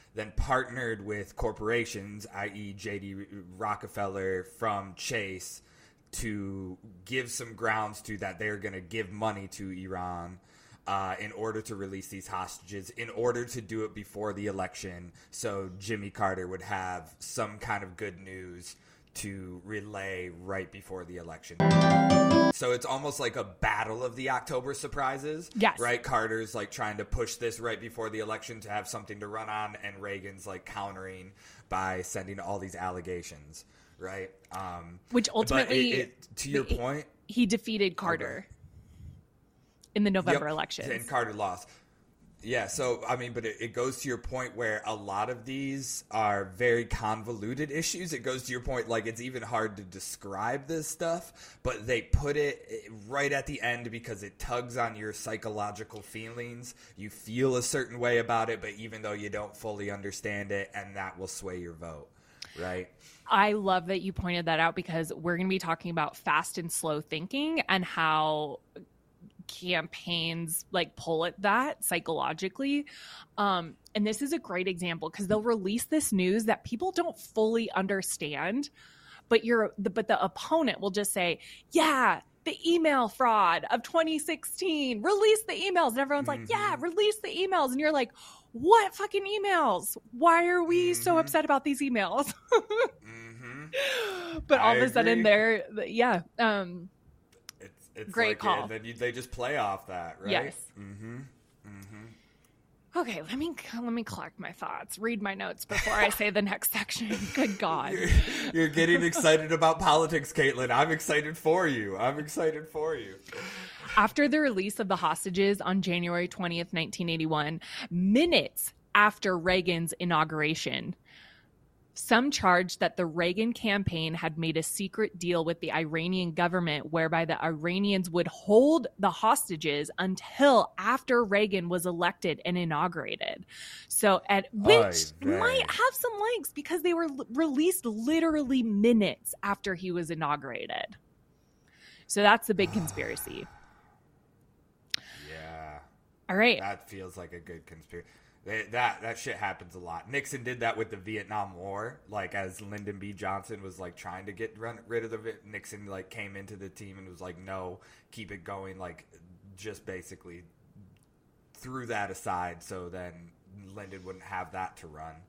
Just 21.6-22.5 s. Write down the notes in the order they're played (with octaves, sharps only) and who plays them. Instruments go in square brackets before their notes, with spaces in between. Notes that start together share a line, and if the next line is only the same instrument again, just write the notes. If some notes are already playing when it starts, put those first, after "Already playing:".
Already playing: [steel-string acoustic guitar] E3 G3 C4
D5
G5
F5
D5
E4